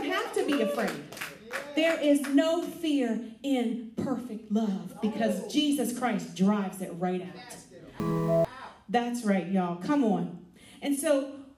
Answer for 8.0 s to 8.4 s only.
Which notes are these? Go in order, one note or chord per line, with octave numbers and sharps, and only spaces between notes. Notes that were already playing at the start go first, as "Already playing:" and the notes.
Already playing: E3 G#3
E5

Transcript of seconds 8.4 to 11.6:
That's right, y'all. Come on. And so